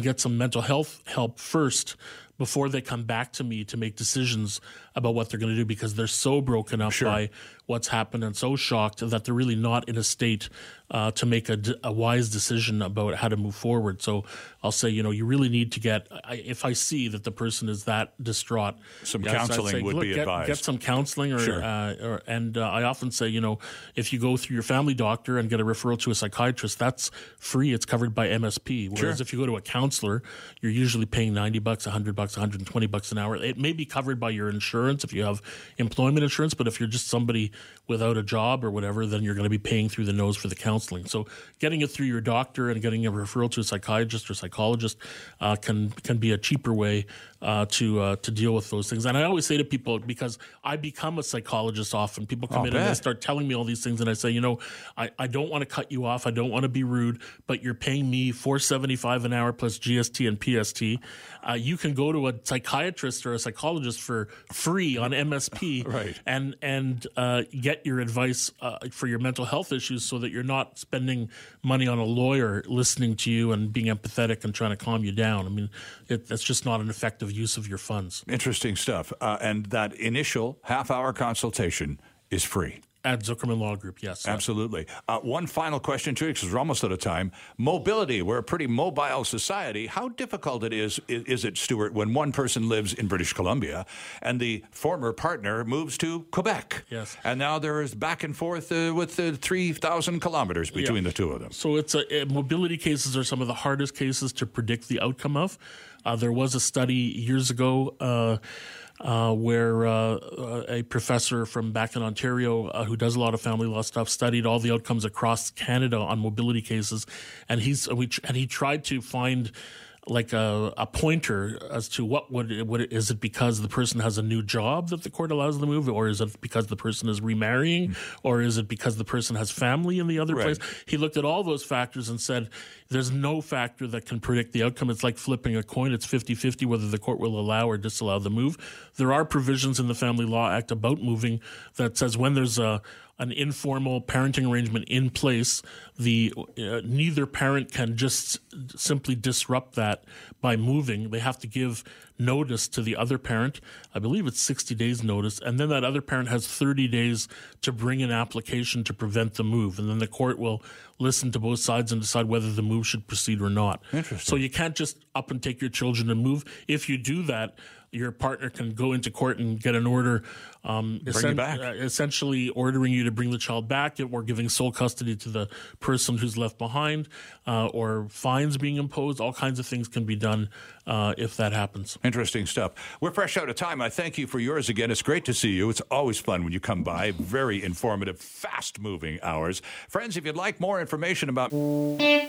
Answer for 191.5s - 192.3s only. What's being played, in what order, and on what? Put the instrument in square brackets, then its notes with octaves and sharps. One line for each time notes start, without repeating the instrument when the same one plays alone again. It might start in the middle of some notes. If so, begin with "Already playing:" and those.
Already playing: [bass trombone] D3
[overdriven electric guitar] D4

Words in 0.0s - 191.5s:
get some mental health help first before they come back to me to make decisions about what they're going to do because they're so broken up by what's happened and so shocked that they're really not in a state uh, to make a, d- a wise decision about how to move forward. So I'll say, you know, you really need to get, I, if I see that the person is that distraught, Some Yes, counseling say, would be get, advised. Get some counseling, or, Sure. uh, or and uh, I often say, you know, if you go through your family doctor and get a referral to a psychiatrist, that's free. It's covered by MSP. Whereas Sure. if you go to a counselor, you're usually paying ninety bucks, hundred bucks, one hundred and twenty bucks an hour. It may be covered by your insurance if you have employment insurance, but if you're just somebody without a job or whatever, then you're going to be paying through the nose for the counseling. So getting it through your doctor and getting a referral to a psychiatrist or psychologist uh, can can be a cheaper way uh, to uh, to deal with those things. And I always say to people because I become a psychologist often. People come I'll in and they start telling me all these things, and I say, you know, I, I don't want to cut you off. I don't want to be rude, but you're paying me four seventy five an hour plus GST and PST. Uh, you can go to a psychiatrist or a psychologist for free on MSP, Right. And and uh, get your advice uh, for your mental health issues, so that you're not spending money on a lawyer listening to you and being empathetic and trying to calm you down. I mean, it, that's just not an effective use of your funds. Interesting stuff. Uh, and that initial half hour consultation is free. At Zukerman Law Group, yes. Absolutely. Uh, one final question, too, because we're almost out of time. Mobility. We're a pretty mobile society. How difficult it is, is, it, Stuart, when one person lives in British Columbia and the former partner moves to Quebec? Yes. And now there is back and forth uh, with uh, 3,000 kilometers between Yeah. the two of them. So it's a, uh, mobility cases are some of the hardest cases to predict the outcome of. Uh, there was a study years ago uh, uh, where uh, uh, a professor from back in Ontario uh, who does a lot of family law stuff studied all the outcomes across Canada on mobility cases, and he's we and he tried to find like a, a pointer as to what would it, would it, is it because the person has a new job that the court allows them to move, or is it because the person is remarrying, mm-hmm. or is it because the person has family in the other Right. place? He looked at all those factors and said, there's no factor that can predict the outcome. It's like flipping a coin. It's 50 50 whether the court will allow or disallow the move. There are provisions in the Family Law Act about moving that says when there's a an informal parenting arrangement in place, the uh, neither parent can just simply disrupt that by moving. They have to give notice to the other parent. I believe it's 60 days notice, and then that other parent has 30 days to bring an application to prevent the move, and then the court will listen to both sides and decide whether the move should proceed or not. Interesting. So you can't just up and take your children and move. If you do that, your partner can go into court and get an order, um, you back. uh, essentially ordering you to bring the child back or giving sole custody to the person who's left behind, uh, or fines being imposed. All kinds of things can be done uh, if that happens. Interesting stuff. We're fresh out of time. I thank you for yours again. It's great to see you. It's always fun when you come by. Very informative, fast moving hours. Friends, if you'd like more information about